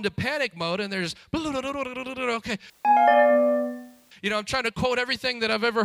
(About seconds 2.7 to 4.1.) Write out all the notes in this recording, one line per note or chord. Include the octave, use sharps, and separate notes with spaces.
B3 G#5
F5
B3 D5
D5
B3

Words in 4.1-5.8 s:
you know, I'm trying to quote everything that I've ever